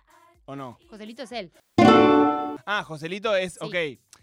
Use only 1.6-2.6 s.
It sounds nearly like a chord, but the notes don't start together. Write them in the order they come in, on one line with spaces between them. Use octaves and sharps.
F4 D4 F#4 A4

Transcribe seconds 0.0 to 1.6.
¿O no? Joselito es él.